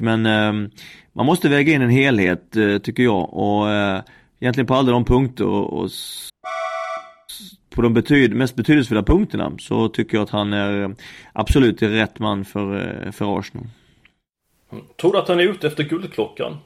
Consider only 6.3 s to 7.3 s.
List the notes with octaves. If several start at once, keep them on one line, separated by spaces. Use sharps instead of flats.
E5 F#5 C#6 D6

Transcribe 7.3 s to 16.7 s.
på de betyd, mest betydelsefulla punkterna så tycker jag att han är eh, absolut rätt man för, eh, för Arsenal. Tror du att han är ute efter guldklockan?